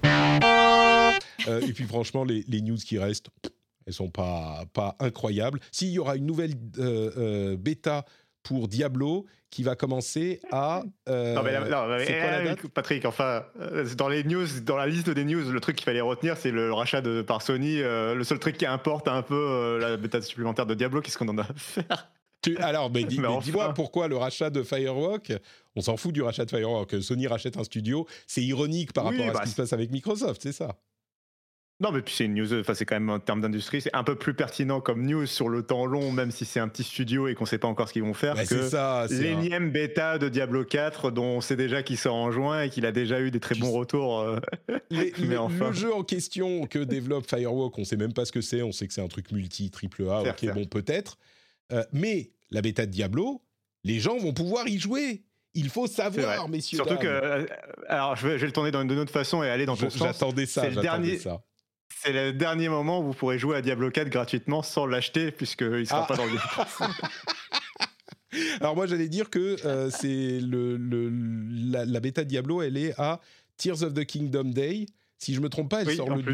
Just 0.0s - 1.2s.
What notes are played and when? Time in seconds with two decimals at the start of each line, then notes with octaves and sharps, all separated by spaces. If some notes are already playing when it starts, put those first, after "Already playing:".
0.05 D2
0.42 A#3 G4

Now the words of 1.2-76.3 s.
Et puis franchement, les, les news qui restent, elles sont pas, pas incroyables. S'il y aura une nouvelle euh, euh, bêta pour Diablo qui va commencer à. euh, Non, mais, non, mais- quoi eh, Patrick, enfin, dans les news, dans la liste des news, le truc qu'il fallait retenir, c'est le, le rachat de, par Sony. euh, le seul truc qui importe un peu euh, la bêta supplémentaire de Diablo, qu'est-ce qu'on en a à faire? Tu- alors, mais, dis, Mais mais enfin. dis-moi pourquoi le rachat de Firewalk On s'en fout du rachat de Firewalk. Sony rachète un studio, c'est ironique par Oui, rapport à bah, ce qui se passe avec Microsoft, c'est ça Non, mais puis c'est une news, enfin, c'est quand même en termes d'industrie, c'est un peu plus pertinent comme news sur le temps long, même si c'est un petit studio et qu'on sait pas encore ce qu'ils vont faire. Ouais, que C'est ça. un- L'énième bêta de Diablo 4, dont on sait déjà qu'il sort en juin et qu'il a déjà eu des très bons retours. euh, Les- Mais le, enfin. le jeu en question que développe Firewalk, on sait même pas ce que c'est. On sait que c'est un truc multi, triple A. Ok, bon, peut-être. Euh, mais la bêta de Diablo, les gens vont pouvoir y jouer. Il faut savoir, messieurs. Surtout que, dames. euh, alors je vais, je vais le tourner d'une autre façon et aller dans ton sens. J'attendais ça. C'est le dernier- ça. C'est le dernier moment où vous pourrez jouer à Diablo 4 gratuitement sans l'acheter puisqu'il sera Ah. pas dans le Game. Alors moi j'allais dire que euh, c'est le, le- la, la bêta de Diablo, elle est à Tears of the Kingdom Day. Si je me trompe pas, elle Oui, sort le plus.